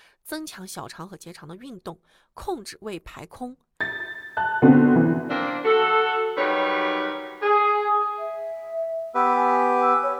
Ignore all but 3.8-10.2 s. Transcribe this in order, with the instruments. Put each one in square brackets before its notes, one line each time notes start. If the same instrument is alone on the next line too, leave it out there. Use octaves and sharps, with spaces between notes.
[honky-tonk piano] A6
A5 F#6
D3 B3 C4 F#4
E3
[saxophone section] A#3 C4 D4
F#4 A4
D#3 F#3 G3 B4 C#5
[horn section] G#4
[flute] E5
[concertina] B3 G4 B4 [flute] E6
[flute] G#5
E6
C#5